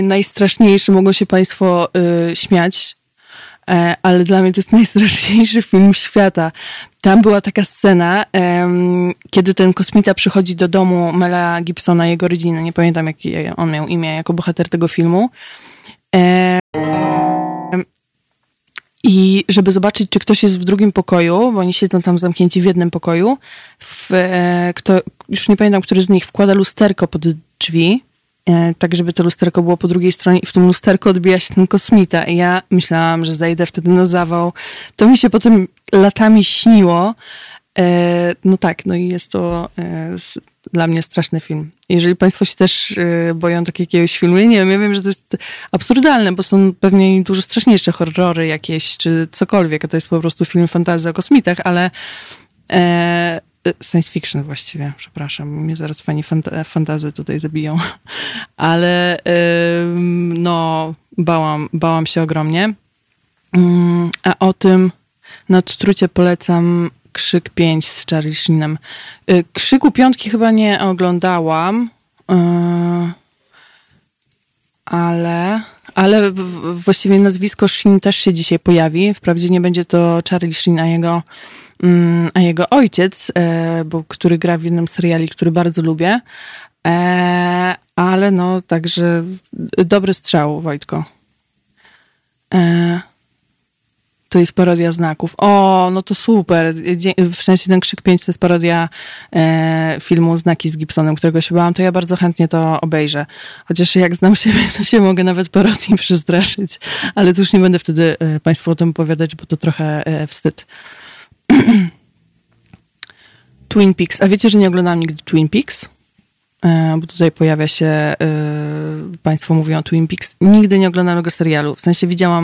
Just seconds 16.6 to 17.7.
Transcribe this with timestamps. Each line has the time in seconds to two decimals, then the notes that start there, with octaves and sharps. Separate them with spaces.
16.74 D#3
16.83 C4
16.93 F#3
17.02 B3
17.11 F3